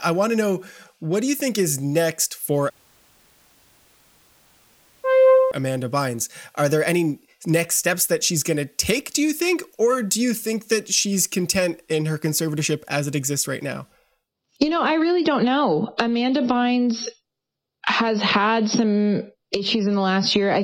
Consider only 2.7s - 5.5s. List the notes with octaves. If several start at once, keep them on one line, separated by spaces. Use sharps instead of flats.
C5